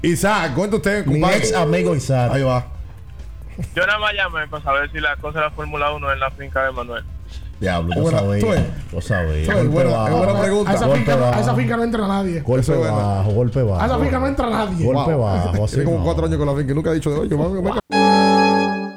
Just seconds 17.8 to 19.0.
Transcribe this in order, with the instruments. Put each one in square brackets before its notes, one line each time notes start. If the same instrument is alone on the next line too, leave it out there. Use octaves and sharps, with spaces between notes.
[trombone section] G2 A4 [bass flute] G3 [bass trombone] C#4 [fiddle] G#5